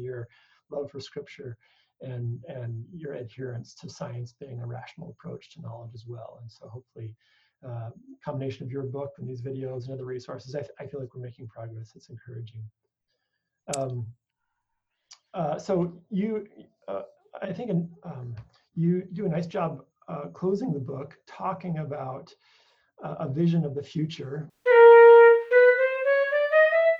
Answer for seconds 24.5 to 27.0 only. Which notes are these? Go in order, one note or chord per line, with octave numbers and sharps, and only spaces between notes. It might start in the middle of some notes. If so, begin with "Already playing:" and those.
B4
A#4
B4
C5
C#5
D5
D#5
E5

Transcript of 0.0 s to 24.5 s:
your love for scripture and, and your adherence to science being a rational approach to knowledge as well. And so hopefully, uh, combination of your book and these videos and other resources, I, I feel like we're making progress. It's encouraging. Um, uh, so you, uh, I think um, you do a nice job uh, closing the book talking about uh, a vision of the future,